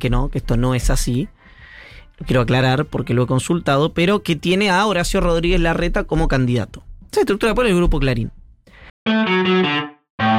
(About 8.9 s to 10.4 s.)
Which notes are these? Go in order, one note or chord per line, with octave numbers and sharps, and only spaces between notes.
A3
F#3
F#3
D3
A2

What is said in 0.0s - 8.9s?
que no, que esto no es así. Lo quiero aclarar porque lo he consultado, pero que tiene a Horacio Rodríguez Larreta como candidato. Esa estructura de poder es el Grupo Clarín.